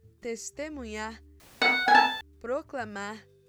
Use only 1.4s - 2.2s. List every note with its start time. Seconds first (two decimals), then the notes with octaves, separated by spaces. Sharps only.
1.62 F#5
1.88 G#5
1.95 A5